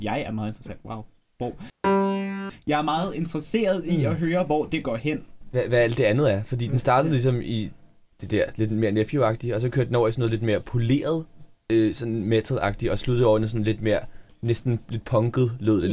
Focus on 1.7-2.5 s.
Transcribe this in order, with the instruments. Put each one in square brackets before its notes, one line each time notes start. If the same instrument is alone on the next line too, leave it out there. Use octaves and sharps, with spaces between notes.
[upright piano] G3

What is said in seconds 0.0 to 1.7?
Jeg er meget interessant. Wow. Hvor